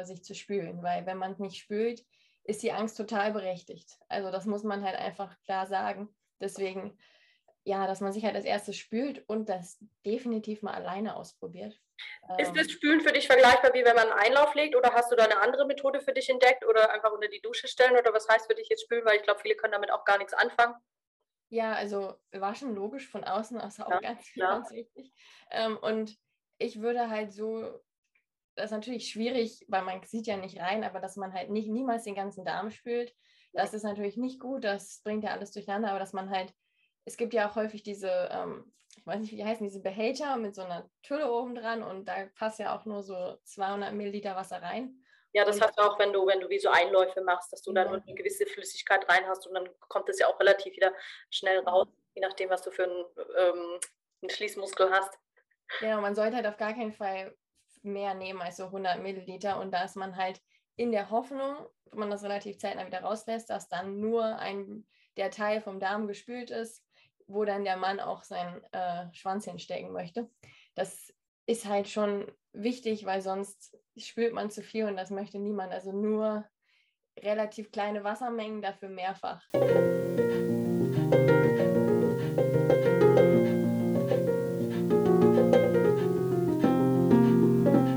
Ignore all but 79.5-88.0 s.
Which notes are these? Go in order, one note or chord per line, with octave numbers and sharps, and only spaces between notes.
C3 C#5
C5
F3 A#4
C5
C3
F3
A#2 A#4
F3
A#2
F3
C3
D#3
C3 C5
D#3 A#4
A#2 A#4
F3 C#5
A#2 A#4
F3 G#4
C3 A#4
D#3
C3 C5
D#3 A#4
C3 C5
F3 A#4
C3 G#4
F3 C5
A#2
F3
A#2
F3
C3 C#5
F3 C5
C3 A#4
F3
A#2
F3
A#2 G#4
F3 F#4
A#2 G#4
F3 C5
A#2 C5
C5
F3 A#4
C3 G#4
F3 F#4
C3 F#4
F3 F4
C3 D#4
F3 C4
C3
F3
C3 A#3
F3
C3
F3
C#4
C3 C4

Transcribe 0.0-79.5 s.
sich zu spülen. Weil wenn man nicht spült, ist die Angst total berechtigt. Also das muss man halt einfach klar sagen. Deswegen, ja, dass man sich halt als erstes spült und das definitiv mal alleine ausprobiert. Ist das ähm, Spülen für dich vergleichbar, wie wenn man einen Einlauf legt oder hast du da eine andere Methode für dich entdeckt oder einfach unter die Dusche stellen oder was heißt für dich jetzt spülen, weil ich glaube, viele können damit auch gar nichts anfangen. Ja, also war schon logisch von außen, also auch ja, ganz, ja. ganz wichtig. Ähm, und ich würde halt so, das ist natürlich schwierig, weil man sieht ja nicht rein, aber dass man halt nicht niemals den ganzen Darm spült, das ist natürlich nicht gut, das bringt ja alles durcheinander, aber dass man halt, es gibt ja auch häufig diese, ähm, ich weiß nicht, wie die heißen, diese Behälter mit so einer Tülle oben dran und da passt ja auch nur so 200 Milliliter Wasser rein. Ja, das hast du auch, wenn du, wenn du wie so Einläufe machst, dass du ja. dann eine gewisse Flüssigkeit rein hast und dann kommt es ja auch relativ wieder schnell raus, je nachdem, was du für einen, ähm, einen Schließmuskel hast. Genau, man sollte halt auf gar keinen Fall mehr nehmen als so 100 Milliliter und da ist man halt in der Hoffnung, wenn man das relativ zeitnah wieder rauslässt, dass dann nur ein, der Teil vom Darm gespült ist, wo dann der Mann auch seinen äh, Schwanz hinstecken möchte. Das ist halt schon wichtig, weil sonst spült man zu viel und das möchte niemand. Also nur relativ kleine Wassermengen, dafür mehrfach.